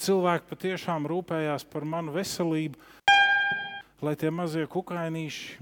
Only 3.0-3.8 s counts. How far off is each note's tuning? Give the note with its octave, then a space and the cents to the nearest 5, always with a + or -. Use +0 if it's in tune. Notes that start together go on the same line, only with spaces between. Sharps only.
G5 +35